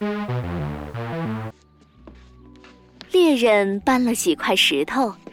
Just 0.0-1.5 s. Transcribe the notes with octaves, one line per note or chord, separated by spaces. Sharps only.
G#3
B2
F2
D2
A#2
E3
A2